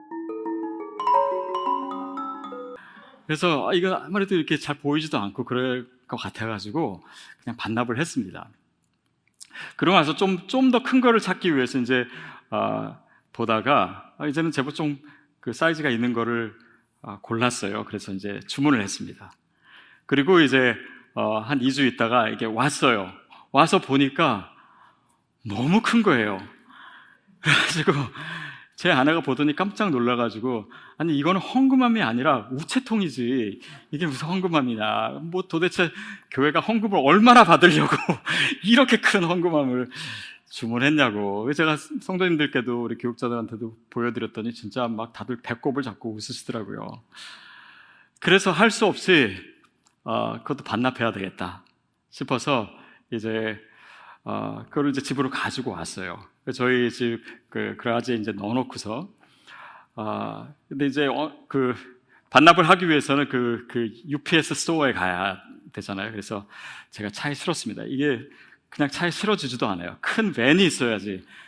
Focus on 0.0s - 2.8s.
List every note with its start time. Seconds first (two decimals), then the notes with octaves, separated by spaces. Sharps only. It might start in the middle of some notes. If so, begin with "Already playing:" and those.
Already playing: D#4
0.11 E4
0.29 A4
0.45 E4
0.63 D#4
0.80 G#4
0.97 G#4 C6
1.07 B5
1.14 C#5 A#5
1.32 F#4
1.49 F#4
1.55 C6
1.66 C#4 B5
1.83 C#4
1.91 D#6
2.01 C#4
2.17 D#4 E6
2.34 D#4
2.44 D#6
2.52 B4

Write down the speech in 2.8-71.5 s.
그래서 아, 이거 아무래도 이렇게 잘 보이지도 않고 그럴 것 같아가지고 그냥 반납을 했습니다. 그러고 나서 좀 좀 더 큰 거를 찾기 위해서 이제 어, 보다가 아, 이제는 제법 좀 그 사이즈가 있는 거를 어, 골랐어요. 그래서 이제 주문을 했습니다. 그리고 이제 어, 한 2주 있다가 이게 왔어요. 와서 보니까 너무 큰 거예요. 그래가지고 제 아내가 보더니 깜짝 놀라가지고 아니 이거는 헌금함이 아니라 우체통이지. 이게 무슨 헌금함이냐. 뭐 도대체 교회가 헌금을 얼마나 받으려고 이렇게 큰 헌금함을 주문했냐고. 제가 성도님들께도 우리 교육자들한테도 보여드렸더니 진짜 막 다들 배꼽을 잡고 웃으시더라고요. 그래서 할 수 없이 어, 그것도 반납해야 되겠다 싶어서 이제 어, 그걸 이제 집으로 가지고 왔어요. 저희 집 그 그라지에 이제 넣어놓고서 아 근데 이제 어, 그 반납을 하기 위해서는 그, 그 UPS 스토어에 가야 되잖아요. 그래서 제가 차에 실었습니다. 이게 그냥 차에 실어주지도 않아요. 큰 밴이 있어야지